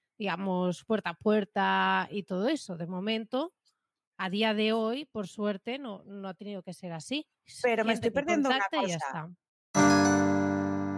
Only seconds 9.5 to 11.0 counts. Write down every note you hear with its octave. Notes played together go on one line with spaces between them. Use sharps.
G2 D3 G3 A#3 D4 E5
G#5
F#5